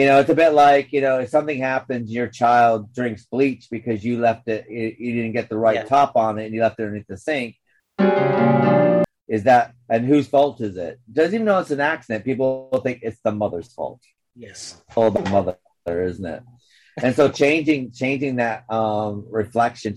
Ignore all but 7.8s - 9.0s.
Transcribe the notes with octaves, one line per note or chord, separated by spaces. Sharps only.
G3 C4 F#4 G#4
C#3 C5
A#2 C#3
F3 C4 D4 D#4